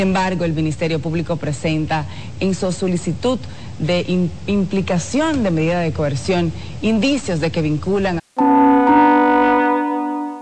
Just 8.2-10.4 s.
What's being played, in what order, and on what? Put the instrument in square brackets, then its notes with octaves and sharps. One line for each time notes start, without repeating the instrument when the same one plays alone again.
[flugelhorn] B3 [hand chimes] C#4 A5
[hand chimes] D4 A#5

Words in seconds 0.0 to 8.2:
embargo, el Ministerio Público presenta en su solicitud de implicación de medida de coerción indicios de que vinculan